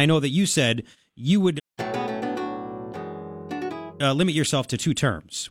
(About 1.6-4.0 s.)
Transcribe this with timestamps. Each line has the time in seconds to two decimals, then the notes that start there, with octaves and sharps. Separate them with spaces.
1.79 B1 A2 F#3 A3
1.94 G#3 B3
2.08 A3 C#4
2.22 B3 D4
2.37 D4 F#4
2.94 F#2 E3 G#3
3.51 D4 F#4
3.62 F#4
3.71 E4 G#4